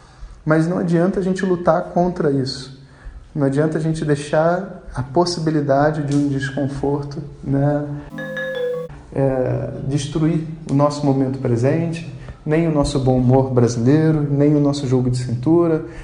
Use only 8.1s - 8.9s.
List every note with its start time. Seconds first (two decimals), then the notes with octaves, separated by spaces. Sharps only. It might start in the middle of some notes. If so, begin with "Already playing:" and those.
Already playing: D#3 G#3 B3 D4
8.18 C5
8.37 C5
8.55 B4
8.73 E3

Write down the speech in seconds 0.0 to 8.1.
Mas não adianta a gente lutar contra isso. Não adianta a gente deixar a possibilidade de um desconforto né,